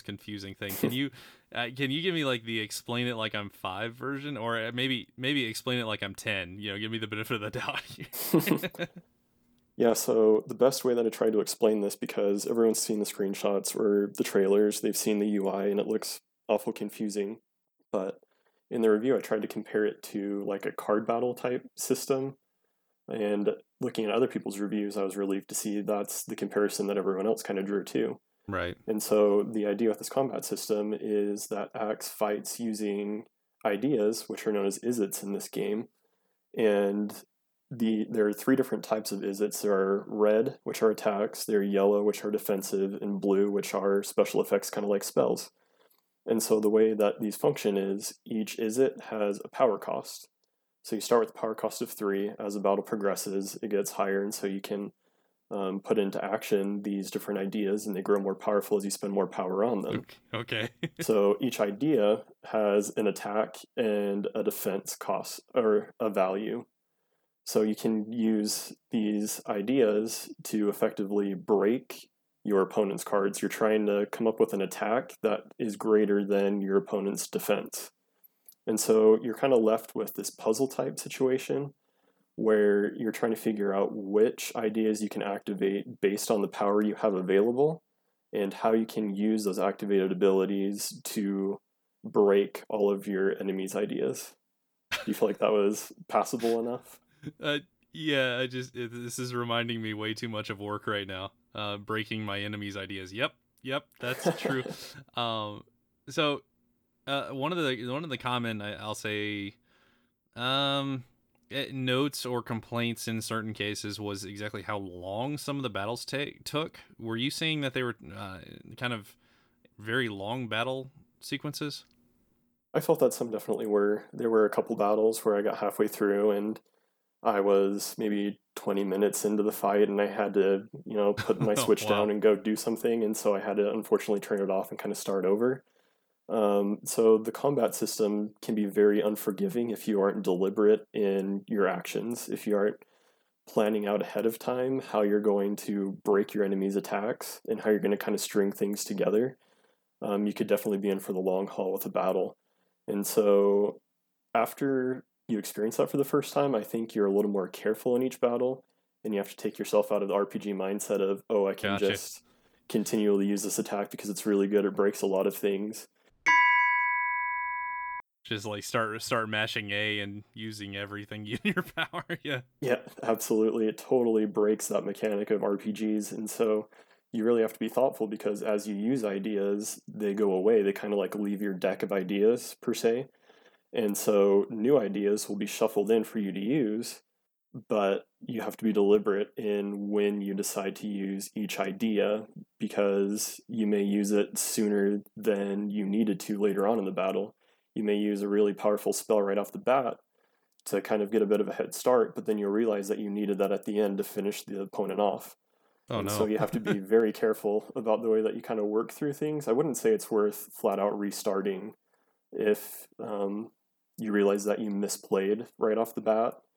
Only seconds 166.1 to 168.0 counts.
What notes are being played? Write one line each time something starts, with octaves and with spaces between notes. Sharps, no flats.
B5 G#6 B6 C#7